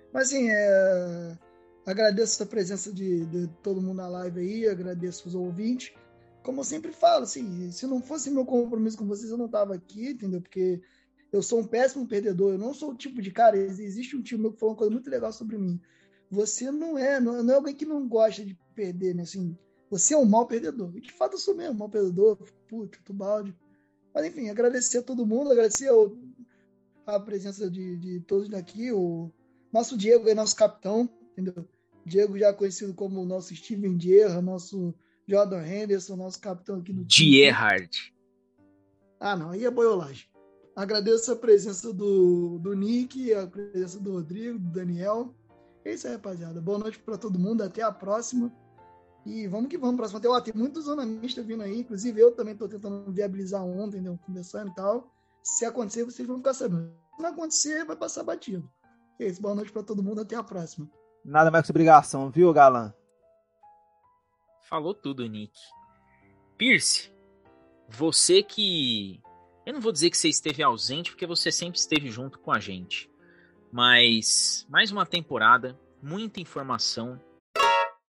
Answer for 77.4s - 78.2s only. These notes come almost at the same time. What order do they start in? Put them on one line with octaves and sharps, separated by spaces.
E5 C#5 A#4